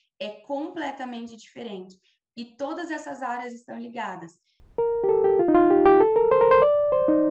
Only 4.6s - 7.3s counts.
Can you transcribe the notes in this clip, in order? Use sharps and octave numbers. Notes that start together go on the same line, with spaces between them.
A#4
G4
A4
G4
F4
D#4
F4
G4
G4
A4
A#4
C5
A#4
C5
D5
C5
D#4